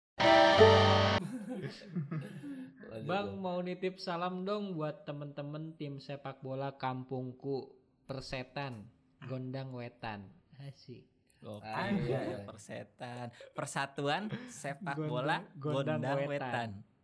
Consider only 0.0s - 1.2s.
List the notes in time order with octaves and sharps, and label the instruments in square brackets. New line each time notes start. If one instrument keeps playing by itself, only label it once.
[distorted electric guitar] G3 D#4 [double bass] E4 [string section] D5 G5 A#5
[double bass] G2 [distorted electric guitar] A3 D#5 [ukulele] A4 E5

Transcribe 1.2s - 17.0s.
Bang. mau nitip salam dong buat temen-temen tim sepak bola kampungku Persetan Gondang Wetan. Asik. Oke, Ah, iya. persetan persatuan sepak Gondang- bola Gondang Gondang Wetan. Wetan